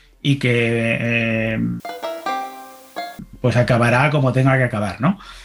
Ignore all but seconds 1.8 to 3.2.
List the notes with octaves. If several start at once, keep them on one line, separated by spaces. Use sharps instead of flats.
B4 F5
E4 A#4 E5
C4 G4
C#5 F5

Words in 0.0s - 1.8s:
y que eh,